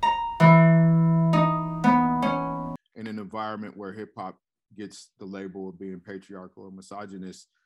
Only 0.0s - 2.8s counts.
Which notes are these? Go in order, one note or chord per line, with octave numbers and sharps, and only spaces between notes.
A#5
E3
D#4
B3
C#4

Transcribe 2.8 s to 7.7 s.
in an environment where hip hop gets the label of being patriarchal or misogynist,